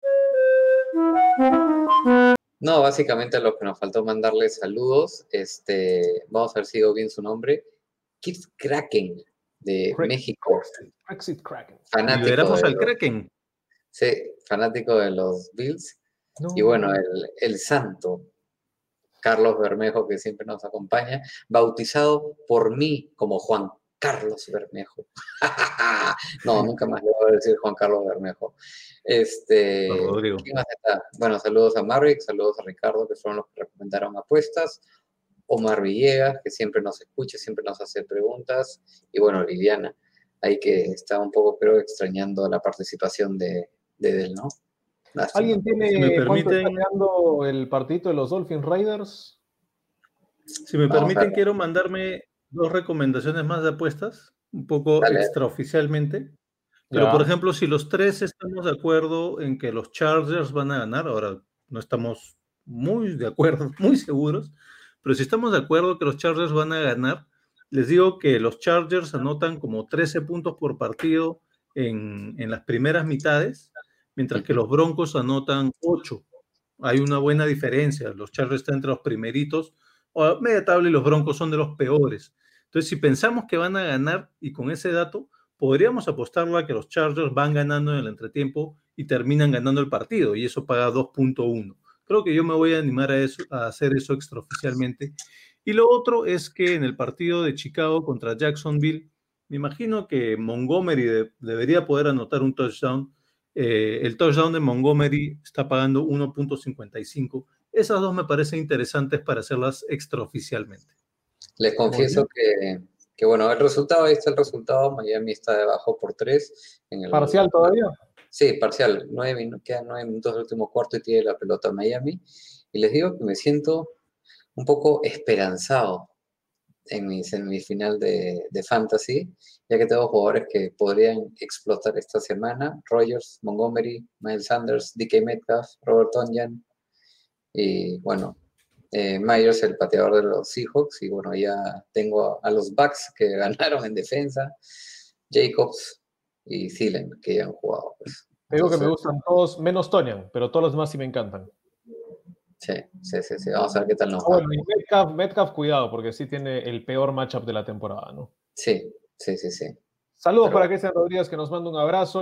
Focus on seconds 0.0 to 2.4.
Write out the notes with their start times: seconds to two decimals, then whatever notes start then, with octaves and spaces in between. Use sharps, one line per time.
0.04 C#5
0.33 C5
0.94 E4
1.14 F#5
1.38 C4
1.51 E4
1.66 D#4
1.88 C6
2.05 B3